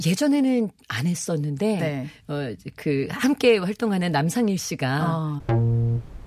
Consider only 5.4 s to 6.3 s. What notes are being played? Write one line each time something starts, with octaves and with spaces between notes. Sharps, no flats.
A#2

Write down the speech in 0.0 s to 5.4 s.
예전에는 안 했었는데 네. 어, 그 함께 활동하는 남상일 씨가 어.